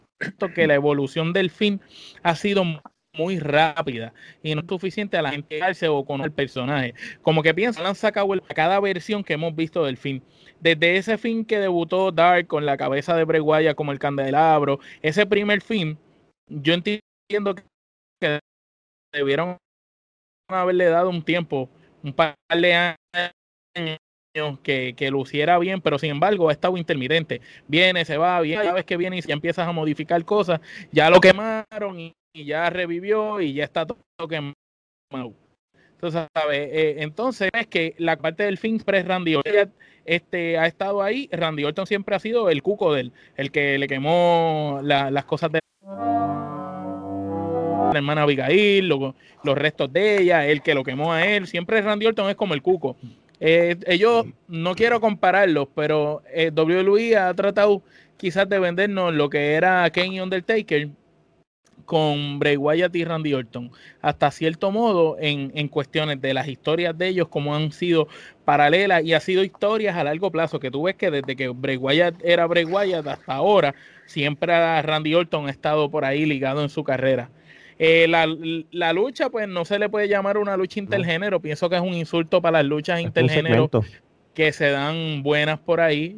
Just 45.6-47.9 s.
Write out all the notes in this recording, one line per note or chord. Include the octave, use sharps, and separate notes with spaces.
G3
G2 A#3
D3
F#3
G2
G2
E3
G2 G3 B3
A#3
E3 G3 B3